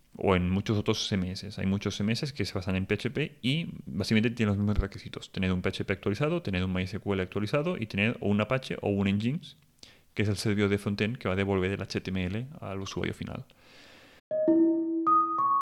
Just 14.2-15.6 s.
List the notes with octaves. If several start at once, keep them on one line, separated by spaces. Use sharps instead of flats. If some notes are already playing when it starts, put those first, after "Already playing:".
D#5
E4
D#6
C#6